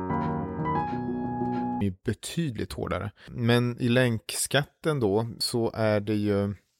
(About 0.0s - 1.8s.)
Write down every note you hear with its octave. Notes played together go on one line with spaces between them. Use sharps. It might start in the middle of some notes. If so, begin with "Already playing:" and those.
Already playing: F#2
D#2 B5
D#3
D#2
D#3
B5
B1 G#5
B2
B1
B2
B1
B2